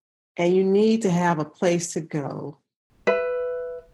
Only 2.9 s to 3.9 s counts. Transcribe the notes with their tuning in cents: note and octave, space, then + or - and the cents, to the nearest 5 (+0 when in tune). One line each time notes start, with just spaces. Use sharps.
B4 +5 E5 +15